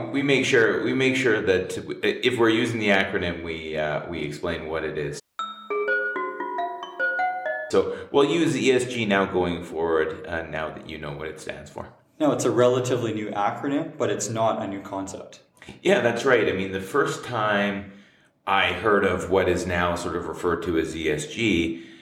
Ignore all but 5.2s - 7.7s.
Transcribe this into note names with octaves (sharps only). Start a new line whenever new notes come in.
E6
G#4
C5
F#4
F4
F5
C#6
C5
F#5
D#5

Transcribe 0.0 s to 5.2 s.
we, we make sure we make sure that if we're using the acronym, we uh, we explain what it is.